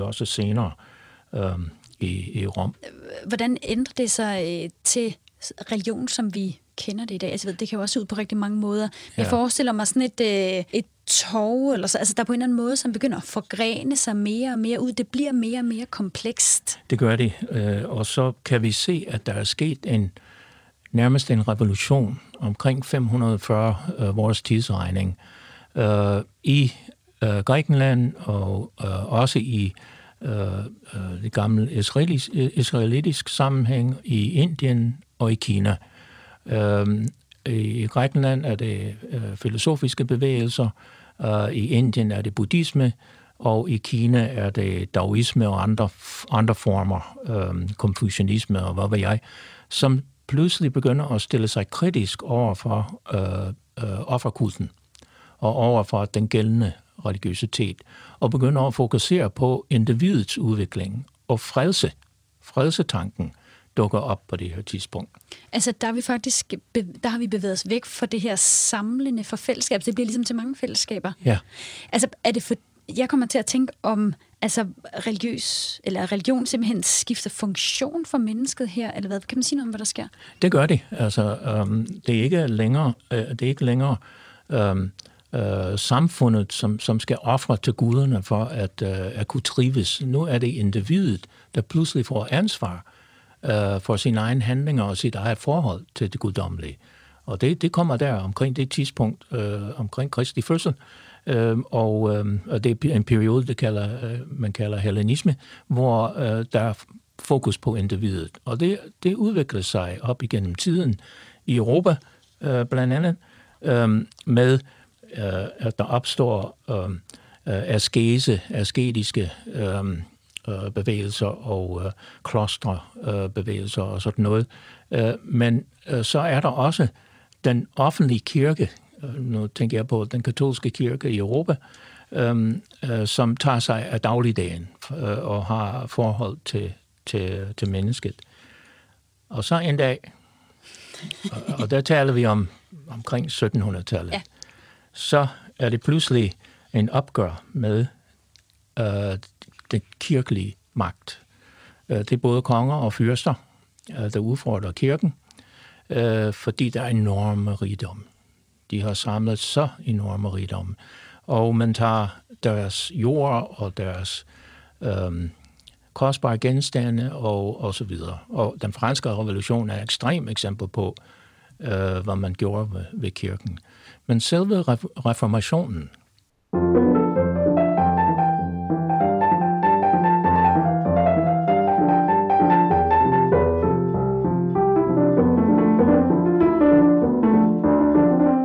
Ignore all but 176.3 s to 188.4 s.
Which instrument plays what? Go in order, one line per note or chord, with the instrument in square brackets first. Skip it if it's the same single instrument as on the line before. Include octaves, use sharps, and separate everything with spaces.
[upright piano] F2 F4
B3
D3 F3
A4
F2 C5
D5
D3 F3
E5
F2 G5
A5
E3
G5
F2
E3
G5
G2 F5
A5
F3
G5
G2 A5
G5
F3
A5
F2 A5
A5
G5
E3
F5
F2 D5
F5
E5
E3
F5
G2 F5
G5
D3 F3
G5
G2 A5
G5
D3 F3
A5
E2 G5
A5
C3 F3
A5
E2 B4
C3 F3 A4
C2
C3 F3
C2 G4
E4
C3 F3
D4
F2 B3
A3
D3 F3
A3
F2 B3
D4
C4
D3 F3 E4
F4
D2 E4
D4
D3 F3
D4
D2 B3
A3
D3 F3
D2 D4
D4
D3 F3 D4
C4
D4
C4